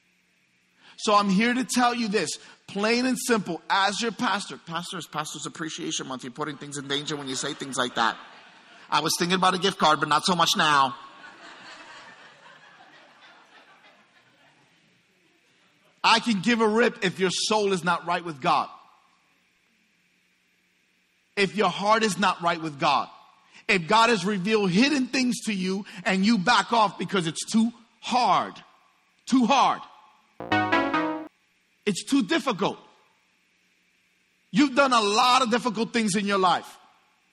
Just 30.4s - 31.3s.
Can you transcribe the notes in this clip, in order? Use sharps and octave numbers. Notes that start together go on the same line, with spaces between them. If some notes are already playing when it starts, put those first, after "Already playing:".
Already playing: A#1
G#2 D#4 F#4
A#1 C#4 E4
E3 D#4